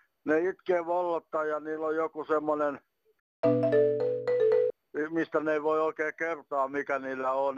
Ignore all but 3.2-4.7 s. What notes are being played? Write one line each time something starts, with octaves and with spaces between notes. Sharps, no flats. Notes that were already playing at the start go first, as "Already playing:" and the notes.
B2 B3 D4 B4 E5
E5
A4 D5
B4
B4
A4
B4